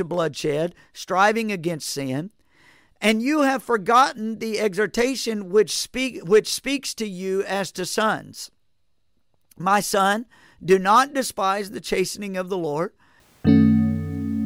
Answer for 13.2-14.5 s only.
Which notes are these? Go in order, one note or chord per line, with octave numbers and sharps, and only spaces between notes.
F#2 D#3 A3 C#4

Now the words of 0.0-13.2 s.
to bloodshed, striving against sin and you have forgotten the exhortation which speak which speaks to you as to sons. My son, do not despise the chastening of the Lord,